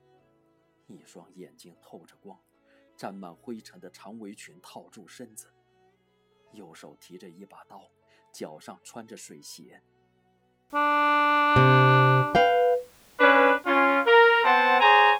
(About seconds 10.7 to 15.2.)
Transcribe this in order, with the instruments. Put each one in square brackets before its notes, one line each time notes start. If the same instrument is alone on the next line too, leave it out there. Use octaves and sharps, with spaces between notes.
[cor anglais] D4
[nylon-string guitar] C3
B4 F5 G5
[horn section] C#4 D4 B4
C#4 F4
A#4
B3 C4 C5 F#5 A5
G#4 C5 C#5 G#5 A#5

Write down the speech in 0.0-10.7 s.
一双眼睛透着光，沾满灰尘的长围裙套住身子，右手提着一把刀，脚上穿着水鞋。